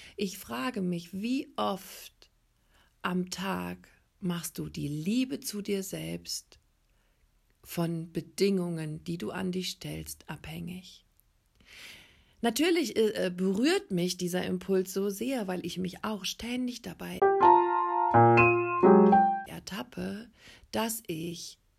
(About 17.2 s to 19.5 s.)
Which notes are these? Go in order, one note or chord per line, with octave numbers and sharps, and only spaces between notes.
G4
F4 A5 A#5
A#2
F4 D#7 E7
F#3 G#3 G4
G5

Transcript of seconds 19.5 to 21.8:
ertappe, dass ich